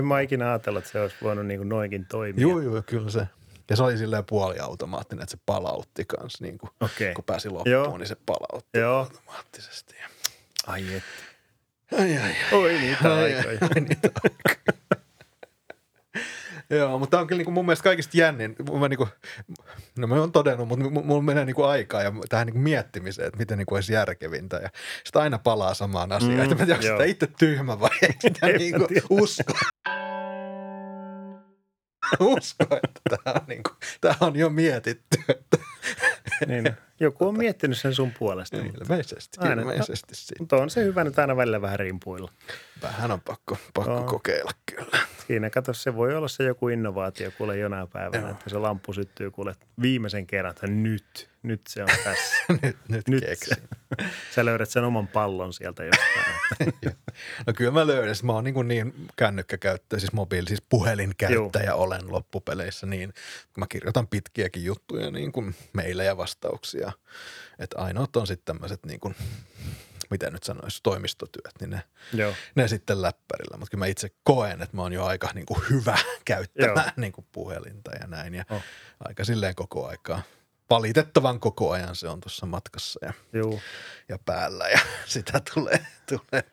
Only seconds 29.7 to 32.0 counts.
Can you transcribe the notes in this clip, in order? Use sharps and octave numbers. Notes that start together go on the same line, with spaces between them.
G3 C#5 A5 B5 G6